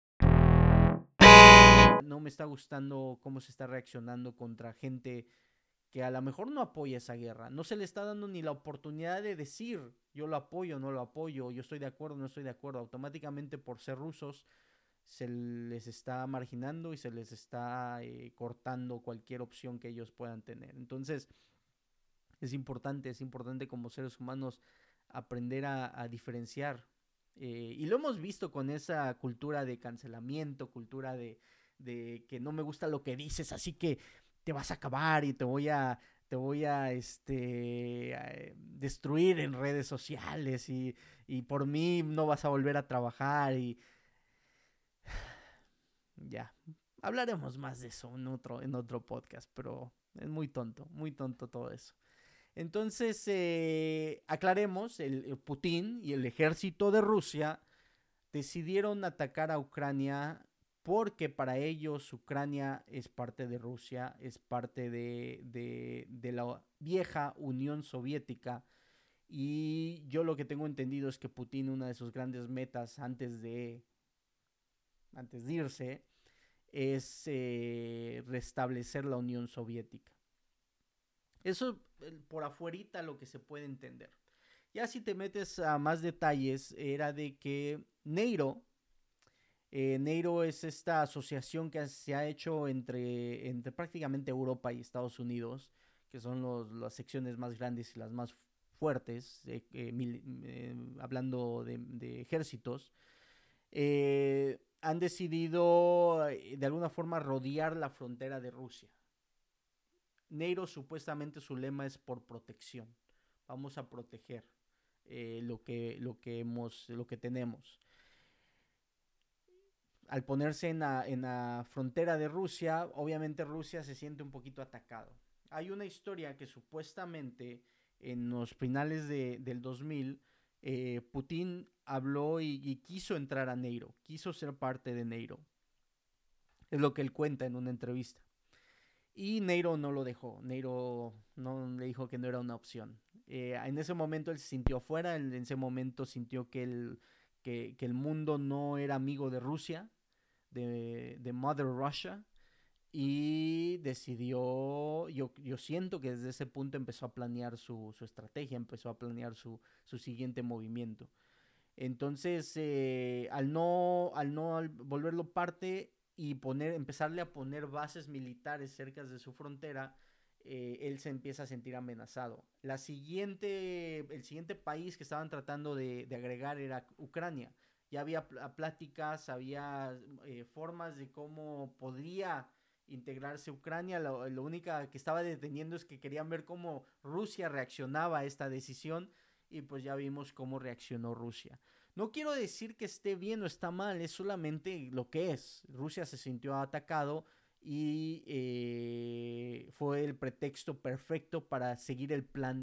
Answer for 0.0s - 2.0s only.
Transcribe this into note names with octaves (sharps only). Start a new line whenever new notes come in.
E1
A#1 G3 G#3 B4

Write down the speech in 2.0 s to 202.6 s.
no me está gustando cómo se está reaccionando contra gente que a lo mejor no apoya esa guerra. No se le está dando ni la oportunidad de decir yo lo apoyo, no lo apoyo, yo estoy de acuerdo, no estoy de acuerdo. Automáticamente por ser rusos se les está marginando y se les está eh, cortando cualquier opción que ellos puedan tener. Entonces es importante, es importante como seres humanos aprender a, diferenciar. Eh, y lo hemos visto con esa cultura de cancelamiento, cultura de, de que no me gusta lo que dices, así que te vas a acabar y te voy a te voy a este destruir en redes sociales y, y, por mí no vas a volver a trabajar y ya hablaremos más de eso en otro en otro podcast pero es muy tonto muy tonto todo eso entonces eh, aclaremos el Putin y el ejército de Rusia decidieron atacar a Ucrania porque para ellos Ucrania es parte de Rusia, es parte de, la vieja Unión Soviética. Y yo lo que tengo entendido es que Putin, una de sus grandes metas antes de, antes de irse, es eh, restablecer la Unión Soviética. Eso por afuerita lo que se puede entender. Ya si te metes a más detalles, era de que Neiro, eh, Neiro es esta asociación que se ha hecho entre, entre prácticamente Europa y Estados Unidos, que son las secciones más grandes y las más fuertes, eh, eh, hablando de, ejércitos, han decidido de alguna forma rodear la frontera de Rusia. Neiro supuestamente su lema es por protección. Vamos a proteger lo, que, lo, que hemos, lo que tenemos al ponerse en la, frontera de Rusia, obviamente Rusia se siente un poquito atacado. Hay una historia que supuestamente en los finales del 2000, eh, Putin habló y, quiso entrar a Neiro, quiso ser parte de Neiro. Es lo que él cuenta en una entrevista. Y Neiro no lo dejó, Neiro no le dijo que no era una opción. Eh, en ese momento él se sintió fuera, en ese momento sintió que el, que el mundo no era amigo de Rusia, de, Mother Russia y decidió, yo, yo, siento que desde ese punto empezó a planear su, estrategia, empezó a planear su, siguiente movimiento. Entonces, eh, al no, al no volverlo parte y poner, empezarle a poner bases militares cerca de su frontera, eh, él se empieza a sentir amenazado. La siguiente, el siguiente país que estaban tratando de, agregar era Ucrania ya había pláticas, había eh, formas de cómo podría integrarse Ucrania. Lo, lo único que estaba deteniendo es que querían ver cómo Rusia reaccionaba a esta decisión y pues ya vimos cómo reaccionó Rusia. No quiero decir que esté bien o está mal, es solamente lo que es. Rusia se sintió atacado y eh, fue el pretexto perfecto para seguir el plan